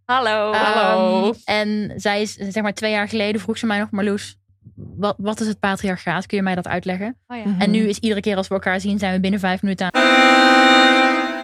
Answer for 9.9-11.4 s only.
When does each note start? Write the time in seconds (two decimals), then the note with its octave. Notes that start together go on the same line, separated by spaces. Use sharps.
9.95 B3 C4 D#4 E4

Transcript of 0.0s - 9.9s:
Hallo. Hallo. Um, en zij is, zeg maar, twee jaar geleden vroeg ze mij nog, Marloes, wat, wat is het patriarchaat? Kun je mij dat uitleggen? Oh, ja. Mhm. En nu is iedere keer als we elkaar zien, zijn we binnen vijf minuten aan